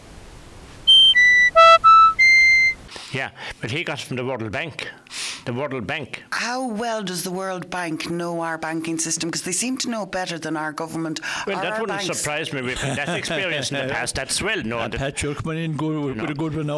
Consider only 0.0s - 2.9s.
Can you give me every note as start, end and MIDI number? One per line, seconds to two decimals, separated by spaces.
0.88 1.14 103
1.15 1.48 95
1.55 1.76 76
1.84 2.06 88
2.19 2.69 96